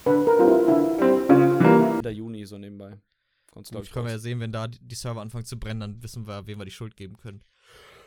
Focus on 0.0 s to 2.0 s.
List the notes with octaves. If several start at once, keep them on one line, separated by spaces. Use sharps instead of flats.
D3 B4
A#4
G3 C4 F4
E4
D3 E4
G3 C4
C#3 F4
E3 G3 A#3
E4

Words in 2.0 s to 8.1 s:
Stadia. Juni, so nebenbei. Kommt's, Gut, können wir ja sehen, wenn da die Server anfangen zu brennen, dann wissen wir, wem wir die Schuld geben können.